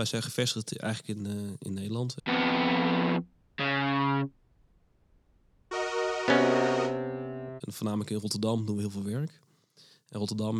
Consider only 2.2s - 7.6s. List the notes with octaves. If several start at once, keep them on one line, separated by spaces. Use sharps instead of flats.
F2 B3
C#3
F#4 A#4 D#5
C3 B3 C#4